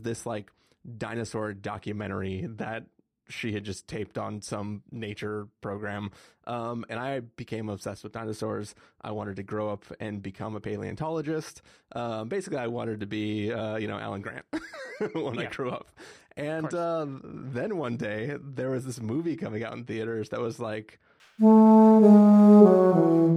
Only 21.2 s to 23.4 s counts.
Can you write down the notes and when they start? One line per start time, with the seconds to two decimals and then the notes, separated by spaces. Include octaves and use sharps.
21.39 A3
22.01 G#3
22.63 F#3
22.94 E3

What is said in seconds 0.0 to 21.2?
this like dinosaur documentary that she had just taped on some nature program. Um, and I became obsessed with dinosaurs. I wanted to grow up and become a paleontologist. Um, basically, I wanted to be, uh, you know, Alan Grant when I grew up. And uh, then one day, there was this movie coming out in theaters that was like,